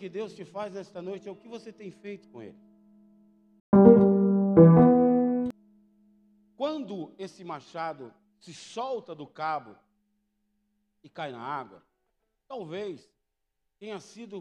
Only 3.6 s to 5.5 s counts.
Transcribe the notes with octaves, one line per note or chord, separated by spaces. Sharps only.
G3
A#3
G3
E3
B3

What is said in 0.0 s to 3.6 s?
que Deus te faz nesta noite é o que você tem feito com ele?